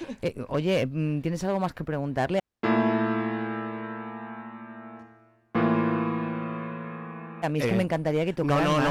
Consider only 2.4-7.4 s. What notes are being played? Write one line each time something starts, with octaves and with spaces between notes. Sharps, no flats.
A#2 A3 E4
A2 E3 A#3 F4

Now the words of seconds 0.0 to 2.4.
eh, oye, mm, ¿tienes algo más que preguntarle?